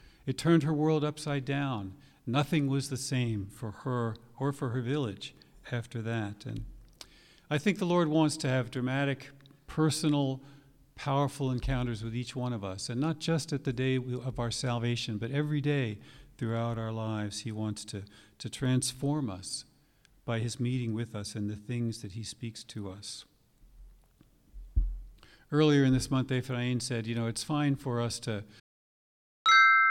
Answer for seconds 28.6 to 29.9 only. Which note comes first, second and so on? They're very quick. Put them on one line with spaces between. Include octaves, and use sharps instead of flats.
E6 C7 G6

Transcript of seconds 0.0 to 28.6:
It turned her world upside down. Nothing was the same for her or for her village after that. And I think the Lord wants to have dramatic, personal, powerful encounters with each one of us, and not just at the day of our salvation, but every day throughout our lives. He wants to, to transform us by His meeting with us and the things that He speaks to us. Earlier in this month, Ephraim said, you know, it's fine for us to,